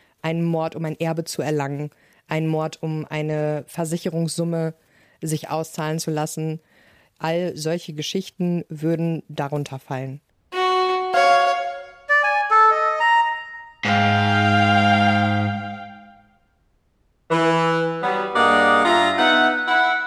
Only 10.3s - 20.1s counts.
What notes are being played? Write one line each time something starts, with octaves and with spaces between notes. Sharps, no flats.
F#4
C#5 F5
D5
G#5
A4
D#5
A#5
G#2 F5 G5
E3
F#3 G3 B3
G2 A#3 G#4 D5 D#5 F#5
G2 F4 E5 A#5
B3 D#4 E5 F#5
E4 F#5